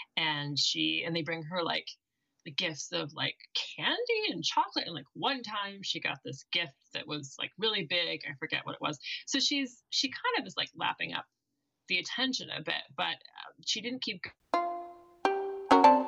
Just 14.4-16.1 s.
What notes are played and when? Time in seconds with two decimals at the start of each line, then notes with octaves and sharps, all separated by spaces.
14.54 F4
15.25 G4
15.71 C#4 F#4 A#4
15.84 C4 D5 A5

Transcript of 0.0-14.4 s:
and she and they bring her like the gifts of like candy and chocolate. And like one time she got this gift that was like really big. I forget what it was. So she's she kind of is like lapping up the attention a bit, but uh, she didn't keep